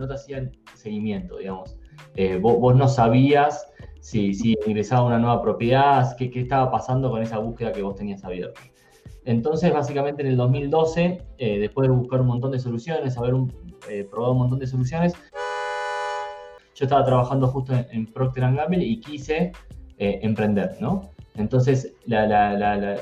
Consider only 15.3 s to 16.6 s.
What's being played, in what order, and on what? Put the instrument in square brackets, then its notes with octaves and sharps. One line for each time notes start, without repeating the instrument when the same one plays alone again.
[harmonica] G#4 B4 D5